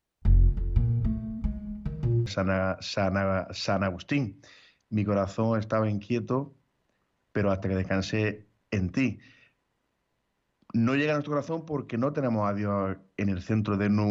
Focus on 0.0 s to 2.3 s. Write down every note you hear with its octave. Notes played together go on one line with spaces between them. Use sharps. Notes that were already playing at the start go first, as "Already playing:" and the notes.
F1
F2
A#2
A3
G#3
D#3
A#2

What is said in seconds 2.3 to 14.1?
San, San, Agustín, mi corazón estaba inquieto, pero hasta que descansé en ti. No llega a nuestro corazón porque no tenemos a Dios en el centro de,